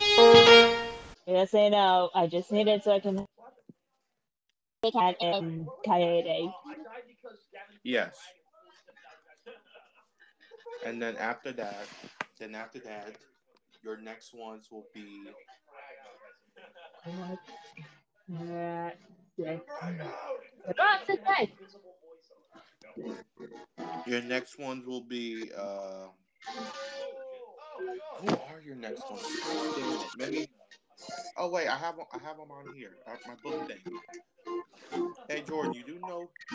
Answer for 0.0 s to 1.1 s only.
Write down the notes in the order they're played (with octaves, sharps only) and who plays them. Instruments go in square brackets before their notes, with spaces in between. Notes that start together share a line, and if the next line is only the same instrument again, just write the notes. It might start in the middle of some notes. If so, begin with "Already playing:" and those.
Already playing: [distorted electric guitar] G#4
[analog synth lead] A#3
[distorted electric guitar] G#4
[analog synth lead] A#3 [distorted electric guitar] A#4